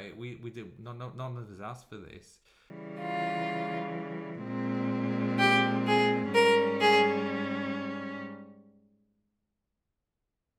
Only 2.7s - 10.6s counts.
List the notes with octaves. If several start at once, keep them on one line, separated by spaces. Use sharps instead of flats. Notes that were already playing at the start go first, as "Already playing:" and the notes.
Already playing: C#3 E3 G3
F4
A#2 G#3 C4
G4
G#4
G#2 G3 C#4 A#4
G#4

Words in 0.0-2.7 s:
it. We we do none, none of us asked for this.